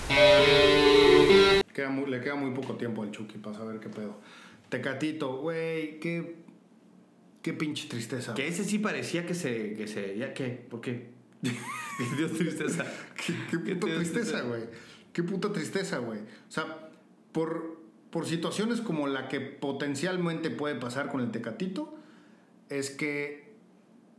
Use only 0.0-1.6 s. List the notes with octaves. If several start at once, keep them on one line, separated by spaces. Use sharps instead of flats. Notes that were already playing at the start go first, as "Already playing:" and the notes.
C#3
D5
D3 G#4
G4
G#4
F#4
G3 G4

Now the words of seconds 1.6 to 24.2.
Queda muy- le queda muy poco tiempo al Chucky para saber qué pedo. Tecatito, güey, qué, qué pinche tristeza. Que ese sí parecía que se. Que se ¿Ya qué? ¿Por qué? Que dio tristeza. Qué, qué ¿Qué puta tristeza, güey. Qué puta tristeza, güey. O sea, por, por situaciones como la que potencialmente puede pasar con el Tecatito, es que